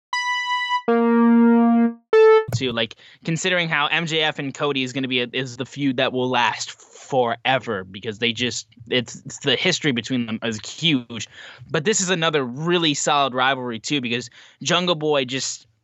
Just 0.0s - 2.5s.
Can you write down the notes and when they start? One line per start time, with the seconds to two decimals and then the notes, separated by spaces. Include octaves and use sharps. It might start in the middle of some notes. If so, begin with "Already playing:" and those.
0.13 B5
0.88 A#3
2.13 A4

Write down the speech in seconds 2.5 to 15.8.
too. Like considering how MJF and Cody is going to be a, is the feud that will last forever because they just it's, it's the history between them is huge. But this is another really solid rivalry too because Jungle Boy just